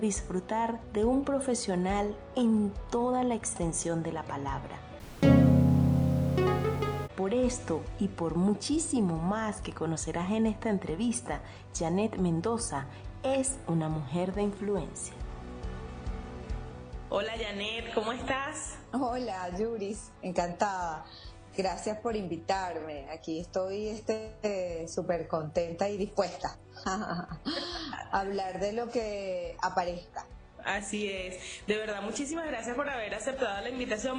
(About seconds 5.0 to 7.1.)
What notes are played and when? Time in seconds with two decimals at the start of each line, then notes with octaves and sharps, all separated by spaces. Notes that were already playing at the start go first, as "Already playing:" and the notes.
5.23 F2 C#3 G#3 B3 C#4
6.37 F#4
6.47 G#4
6.64 A4
6.82 G#4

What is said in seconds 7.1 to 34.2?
Por esto y por muchísimo más que conocerás en esta entrevista, Janet Mendoza es una mujer de influencia. Hola Janet, ¿cómo estás? Hola Yuris, encantada. Gracias por invitarme. Aquí estoy este súper contenta y dispuesta a hablar de lo que aparezca. Así es. De verdad, muchísimas gracias por haber aceptado la invitación.